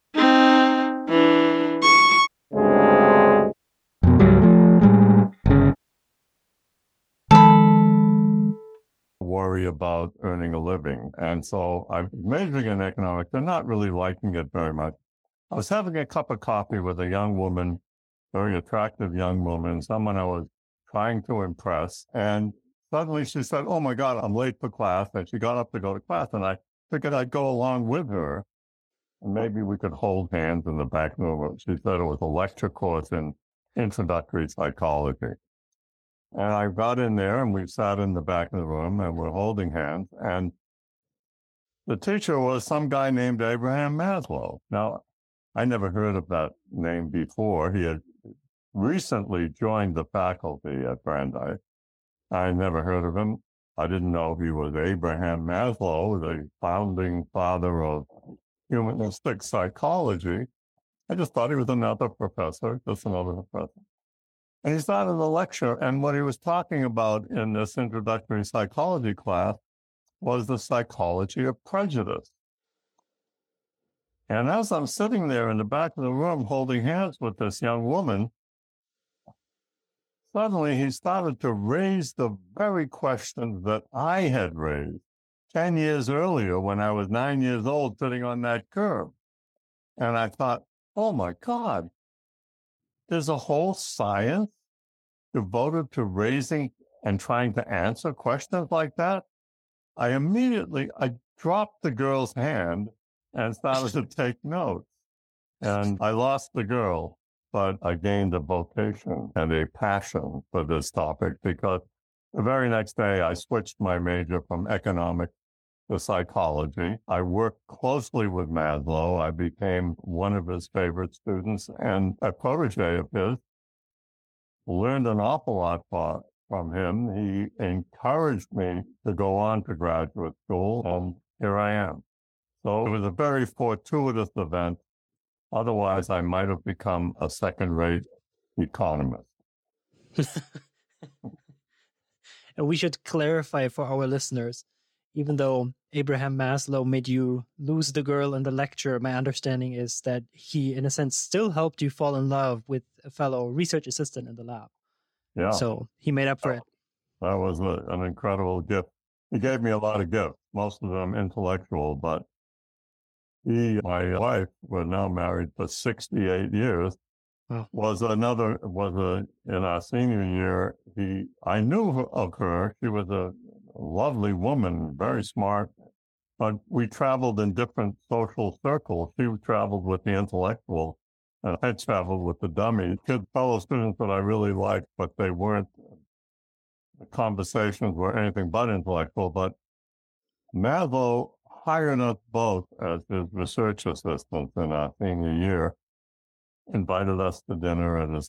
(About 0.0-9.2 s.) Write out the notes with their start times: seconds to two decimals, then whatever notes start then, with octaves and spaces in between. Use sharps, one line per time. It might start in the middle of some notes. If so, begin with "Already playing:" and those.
0.16 C4 D#4
1.09 E3 D4
1.83 C#6
2.54 D2 G2 C#3 G#3 C4 G#4
4.03 F2 B2
4.19 C#2 G#2 F#3 G3
4.42 F3 A3
4.81 A2 G3 G#3
5.46 G1 C#3
7.31 D#3 F3 G#3 A4 B5